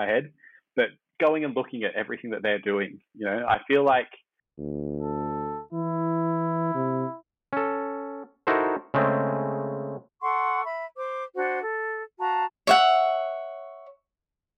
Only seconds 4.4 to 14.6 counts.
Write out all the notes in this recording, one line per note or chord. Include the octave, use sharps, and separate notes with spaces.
D2
A4
E3 E4
C3
C#4 A4
D#4 E4 F#4 A4 A#4 C5
C#3 G#3 A3 C4
A4 F#5 C6 C#6
E5 B5
C5 D6
D4 F#4 C5 F#5
A4
F#4 F5 A5 A#5
C#5 E5 F#5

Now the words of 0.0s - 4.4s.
head, but going and looking at everything that they're doing, you know, I feel like